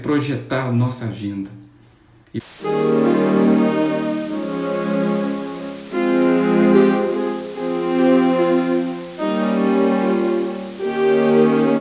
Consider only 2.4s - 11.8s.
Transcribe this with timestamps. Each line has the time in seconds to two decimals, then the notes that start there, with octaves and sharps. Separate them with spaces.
2.64 D#3 G3 A#3 C#4 G#4
3.05 F4
3.46 D#4
4.28 F3 G#3 C#4
5.92 F3 G#3 C4 F4
6.74 G4
7.15 G#4
7.56 F3 C4 G#4
7.98 G4
8.38 F4
9.20 G3 A#3 C#4 D#4
10.02 F4
10.84 D#3 A#3 C#4 G4